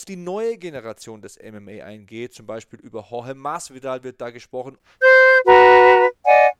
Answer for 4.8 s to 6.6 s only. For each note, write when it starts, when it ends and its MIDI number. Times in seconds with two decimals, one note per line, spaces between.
5.02 5.39 72
5.02 5.39 91
5.46 6.04 66
5.46 6.04 71
5.46 6.04 82
6.26 6.46 74
6.26 6.46 75
6.26 6.46 78
6.26 6.46 80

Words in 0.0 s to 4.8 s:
die neue Generation des MMA eingeht, zum Beispiel über Jorge Masvidal wird da gesprochen